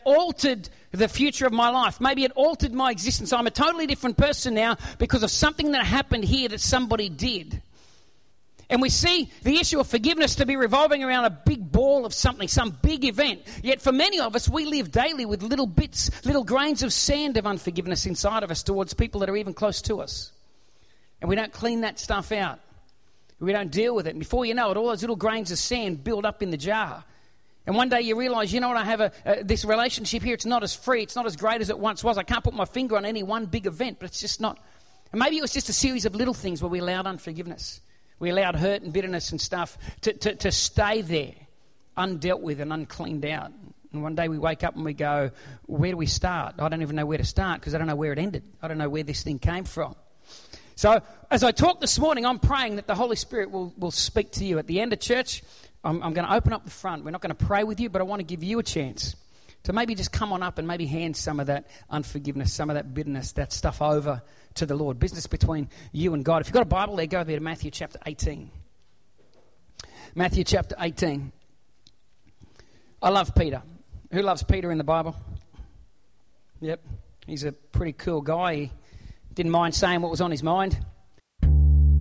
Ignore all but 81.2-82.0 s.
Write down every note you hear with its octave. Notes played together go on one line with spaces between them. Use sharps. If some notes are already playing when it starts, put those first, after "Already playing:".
D2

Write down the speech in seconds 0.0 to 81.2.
altered the future of my life. Maybe it altered my existence. I'm a totally different person now because of something that happened here that somebody did. And we see the issue of forgiveness to be revolving around a big ball of something, some big event. Yet for many of us, we live daily with little bits, little grains of sand of unforgiveness inside of us towards people that are even close to us. And we don't clean that stuff out. We don't deal with it. And before you know it, all those little grains of sand build up in the jar. And one day you realize, you know what, I have a, uh, this relationship here, it's not as free, it's not as great as it once was. I can't put my finger on any one big event, but it's just not. And maybe it was just a series of little things where we allowed unforgiveness. We allowed hurt and bitterness and stuff to, to, to stay there, undealt with and uncleaned out. And one day we wake up and we go, where do we start? I don't even know where to start because I don't know where it ended. I don't know where this thing came from. So, as I talk this morning, I'm praying that the Holy Spirit will, will speak to you. At the end of church, I'm, I'm going to open up the front. We're not going to pray with you, but I want to give you a chance to maybe just come on up and maybe hand some of that unforgiveness, some of that bitterness, that stuff over to the Lord. Business between you and God. If you've got a Bible there, go there to Matthew chapter 18. Matthew chapter 18. I love Peter. Who loves Peter in the Bible? Yep. He's a pretty cool guy. He didn't mind saying what was on his mind